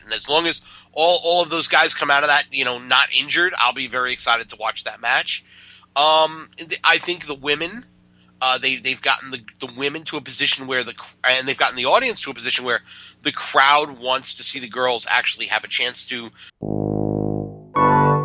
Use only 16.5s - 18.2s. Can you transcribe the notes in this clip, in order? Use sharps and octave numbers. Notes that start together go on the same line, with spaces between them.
G#1
G1 D3 B4 A5 C#6